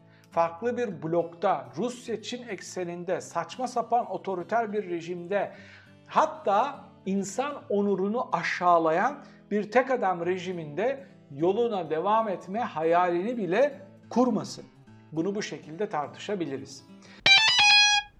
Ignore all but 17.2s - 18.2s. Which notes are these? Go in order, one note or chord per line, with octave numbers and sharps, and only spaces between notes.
G5
A5
B5
G#5
G#5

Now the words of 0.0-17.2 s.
farklı bir blokta, Rusya-Çin ekseninde, saçma sapan otoriter bir rejimde, hatta insan onurunu aşağılayan bir tek adam rejiminde yoluna devam etme hayalini bile kurmasın. Bunu bu şekilde tartışabiliriz.